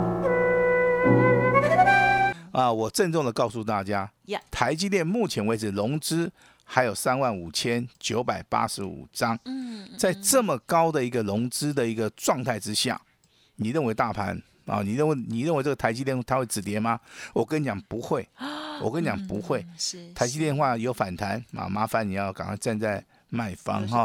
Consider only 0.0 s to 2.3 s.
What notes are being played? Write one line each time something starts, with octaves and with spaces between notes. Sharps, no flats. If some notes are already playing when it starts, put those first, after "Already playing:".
Already playing: A#1 A#2 F#3 E4
C#5
B4
B1 B2 G3 C#4 E4
C#5
D5
E5
F#5
G5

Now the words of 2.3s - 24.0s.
啊，我郑重的告诉大家，台积电目前为止融资还有三万五千九百八十五张，嗯，在这么高的一个融资的一个状态之下，你认为大盘啊？你认为你认为这个台积电它会止跌吗？我跟你讲不会，我跟你讲不会。嗯是台积电的话有反弹啊，麻烦你要赶快站在卖方哈。